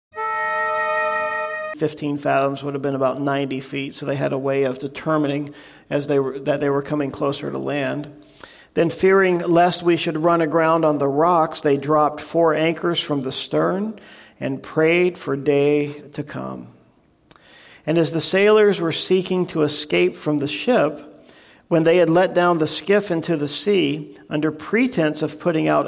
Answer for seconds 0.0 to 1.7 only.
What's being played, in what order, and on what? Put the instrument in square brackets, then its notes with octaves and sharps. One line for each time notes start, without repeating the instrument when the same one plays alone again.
[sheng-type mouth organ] A4 [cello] D#5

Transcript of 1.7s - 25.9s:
15 fathoms would have been about 90 feet. So they had a way of determining as they were, that they were coming closer to land. Then, fearing lest we should run aground on the rocks, they dropped four anchors from the stern and prayed for day to come. And as the sailors were seeking to escape from the ship, when they had let down the skiff into the sea, under pretense of putting out